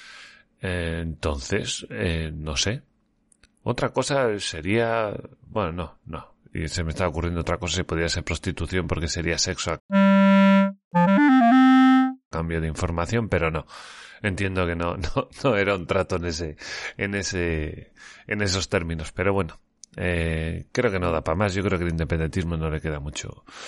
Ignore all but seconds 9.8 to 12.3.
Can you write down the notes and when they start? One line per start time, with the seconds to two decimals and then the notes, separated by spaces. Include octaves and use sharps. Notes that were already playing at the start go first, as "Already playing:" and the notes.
9.93 G3
10.95 F3
11.07 G3
11.18 D4
11.29 C4
11.41 A#3
11.52 C4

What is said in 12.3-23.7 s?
cambio de información, pero no. Entiendo que no, no, no era un trato en ese, en ese, en esos términos, pero bueno. Eh, creo que no da para más. Yo creo que el independentismo no le queda mucho,